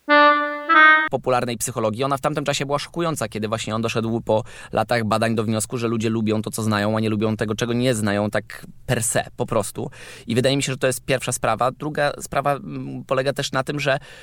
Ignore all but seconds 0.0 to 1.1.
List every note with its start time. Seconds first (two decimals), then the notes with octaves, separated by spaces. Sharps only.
0.09 D4
0.69 E4
0.74 D#4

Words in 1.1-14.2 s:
popularnej psychologii. Ona w tamtym czasie była szokująca, kiedy właśnie on doszedł po latach badań do wniosku, że ludzie lubią to, co znają, a nie lubią tego, czego nie znają, tak per se, po prostu. I wydaje mi się, że to jest pierwsza sprawa. Druga sprawa mm, polega też na tym, że